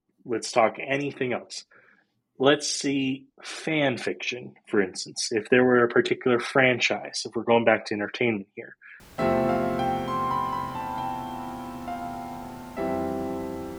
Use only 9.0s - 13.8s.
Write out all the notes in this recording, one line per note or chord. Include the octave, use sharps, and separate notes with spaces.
E2 C3 F3 A3 C4 E5
F5
G5
C6
B5
B5
A5
G5
F5
F2 E3 G3 C4 E5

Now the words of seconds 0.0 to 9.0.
let's talk anything else. Let's see fan fiction, for instance. If there were a particular franchise, if we're going back to entertainment here,